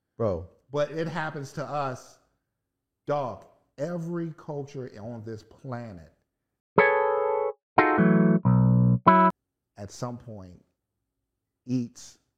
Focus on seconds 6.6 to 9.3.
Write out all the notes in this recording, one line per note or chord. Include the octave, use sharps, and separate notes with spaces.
G#4 A4 B4 C#5 G#5 A5
D#4 F4 F#4 G#4 A4
E3 F#3 A3
B1
F#3 E4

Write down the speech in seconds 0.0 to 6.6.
Bro, But it happens to us, dog. Every culture on this planet